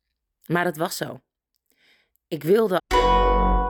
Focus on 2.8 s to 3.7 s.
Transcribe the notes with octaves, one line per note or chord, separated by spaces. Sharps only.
F#1 F#4 B4